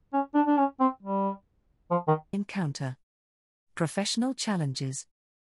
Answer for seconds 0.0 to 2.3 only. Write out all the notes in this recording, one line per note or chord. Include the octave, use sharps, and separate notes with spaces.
C#4
D4
D4
C#4
C4
G3
F3
D#3